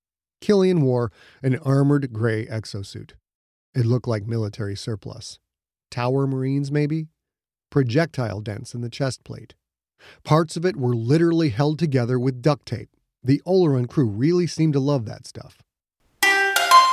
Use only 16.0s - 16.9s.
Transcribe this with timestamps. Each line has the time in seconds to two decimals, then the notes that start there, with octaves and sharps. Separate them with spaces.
16.23 G4
16.56 F5
16.71 C6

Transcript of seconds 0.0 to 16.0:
Killian wore an armored gray exosuit. It looked like military surplus. Tower Marines, maybe? Projectile dents in the chest plate. Parts of it were literally held together with duct tape. The Oleron crew really seemed to love that stuff.